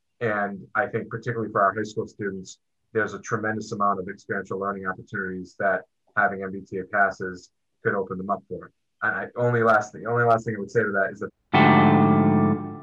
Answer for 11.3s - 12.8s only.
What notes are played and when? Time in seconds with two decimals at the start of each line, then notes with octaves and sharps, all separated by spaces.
11.54 G#2 D3 F3 A3 F#4 G4